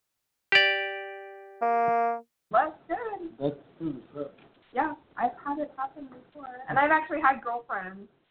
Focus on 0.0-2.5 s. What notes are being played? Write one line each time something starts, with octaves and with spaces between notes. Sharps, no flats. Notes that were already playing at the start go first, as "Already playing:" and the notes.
G4 D5
A#3